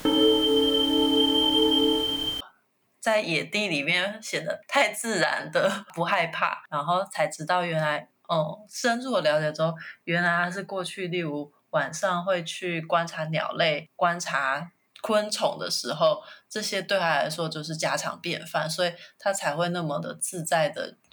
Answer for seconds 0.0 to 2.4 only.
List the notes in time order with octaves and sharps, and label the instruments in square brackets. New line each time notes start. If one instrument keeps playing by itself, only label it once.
[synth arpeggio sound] C#4 D#4 A4 [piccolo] G7